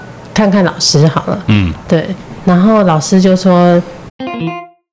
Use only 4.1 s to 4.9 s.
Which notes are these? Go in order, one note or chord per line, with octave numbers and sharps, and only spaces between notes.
C4
F4
A#3
E3
F4